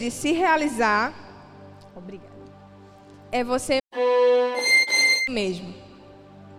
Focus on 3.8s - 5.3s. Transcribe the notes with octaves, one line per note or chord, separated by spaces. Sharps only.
B3
C7
C7